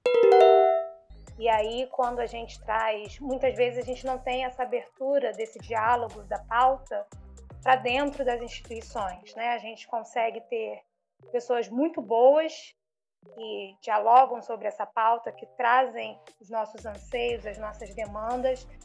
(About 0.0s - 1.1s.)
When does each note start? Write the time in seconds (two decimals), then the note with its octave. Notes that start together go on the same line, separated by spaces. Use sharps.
0.06 B4
0.14 A#4
0.23 G4
0.32 F#5
0.41 E5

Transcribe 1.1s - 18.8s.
E aí, quando a gente traz, muitas vezes a gente não tem essa abertura desse diálogo da pauta para dentro das instituições, né? A gente consegue ter pessoas muito boas que dialogam sobre essa pauta, que trazem os nossos anseios, as nossas demandas,